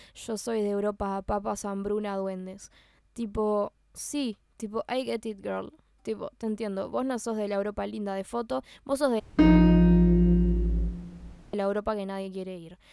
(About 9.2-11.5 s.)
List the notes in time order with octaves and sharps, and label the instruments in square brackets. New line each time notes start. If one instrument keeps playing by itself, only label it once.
[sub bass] A1 [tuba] F3 [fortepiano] D#4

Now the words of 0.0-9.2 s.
yo soy de Europa papas, hambruna, duendes. Tipo, sí, tipo, I get it girl. Tipo, te entiendo, vos no sos de la Europa linda de foto, vos sos de